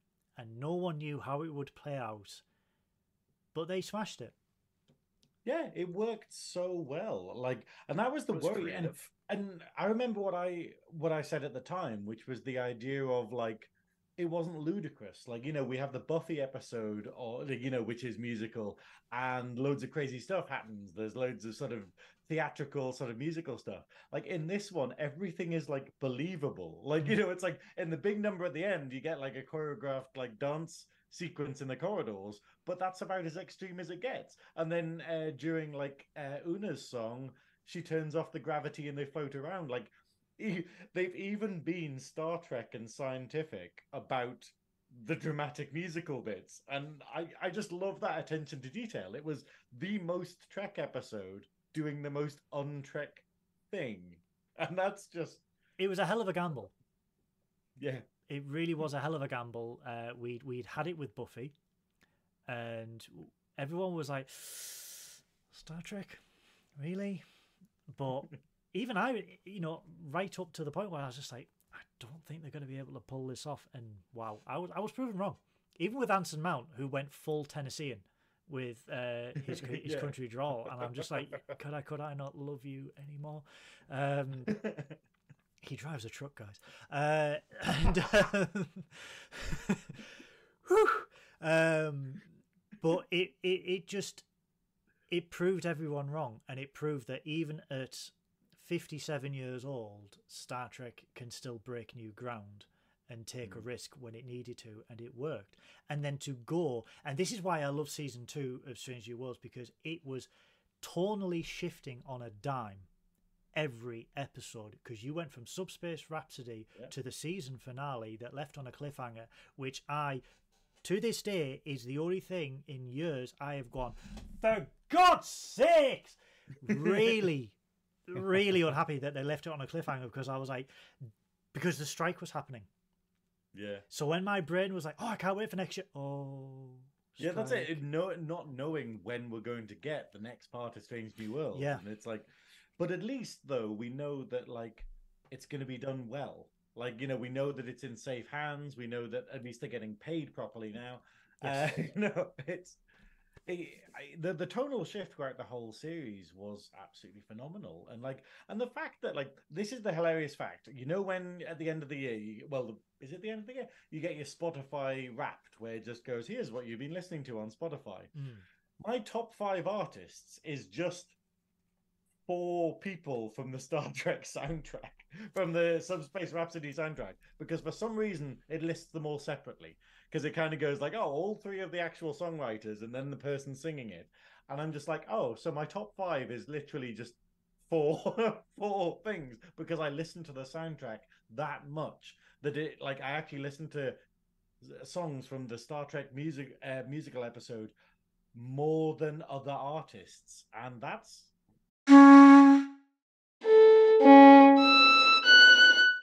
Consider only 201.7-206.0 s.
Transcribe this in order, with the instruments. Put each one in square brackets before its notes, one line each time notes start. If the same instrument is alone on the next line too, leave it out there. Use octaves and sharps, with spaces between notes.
[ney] C#4
[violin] A4
C#4
E6
F#6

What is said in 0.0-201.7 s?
and no one knew how it would play out, but they smashed it. Yeah, it worked so well. Like, and that was the it was worry. And and I remember what I what I said at the time, which was the idea of like it wasn't ludicrous. Like you know, we have the Buffy episode, or you know, which is musical, and loads of crazy stuff happens. There's loads of sort of theatrical, sort of musical stuff. Like in this one, everything is like believable. Like you know, it's like in the big number at the end, you get like a choreographed like dance sequence in the corridors, but that's about as extreme as it gets. And then uh, during like uh, Una's song, she turns off the gravity and they float around. Like e- they've even been Star Trek and scientific about the dramatic musical bits, and I I just love that attention to detail. It was the most Trek episode doing the most un-Trek thing, and that's just It was a hell of a gamble. yeah. It really was a hell of a gamble. Uh, we'd we'd had it with Buffy, and everyone was like, "Star Trek, really?" But even I, you know, right up to the point where I was just like, "I don't think they're going to be able to pull this off." And wow, I was I was proven wrong. Even with Anson Mount, who went full Tennessean with uh, his his Yeah. country drawl, and I'm just like, "Could I could I not love you anymore?" Um, he drives a truck, guys. Uh, and, um, whew, um, but it, it it just it proved everyone wrong, and it proved that even at 57 years old, Star Trek can still break new ground and take a hmm. risk when it needed to, and it worked. And then to go, and this is why I love season two of Strange New Worlds because it was tonally shifting on a dime every episode because you went from Subspace Rhapsody Yeah. to the season finale that left on a cliffhanger, which I, to this day, is the only thing in years I have gone, for God's sakes, really, really unhappy that they left it on a cliffhanger because I was like, because the strike was happening. Yeah. So when my brain was like, oh, I can't wait for next year. Oh, Yeah, that's it. No, not knowing when we're going to get the next part of Strange New World. Yeah. and it's like, but at least though we know that like it's going to be done well. Like you know, we know that it's in safe hands. We know that at least they're getting paid properly now. Yes. Uh, you know, it's it, the the tonal shift throughout the whole series was absolutely phenomenal, and like, and the fact that like this is the hilarious fact. You know, when at the end of the year, you, well, the, is it the end of the year? You get your Spotify Wrapped, where it just goes, "Here's what you've been listening to on Spotify." Mm. My top five artists is just four people from the Star Trek soundtrack, from the Subspace Rhapsody soundtrack, because for some reason it lists them all separately. Because it kind of goes like, oh, all three of the actual songwriters and then the person singing it. And I'm just like, oh, so my top five is literally just four four things because I listened to the soundtrack that much that it like I actually listened to songs from the Star Trek music uh, musical episode more than other artists, and that's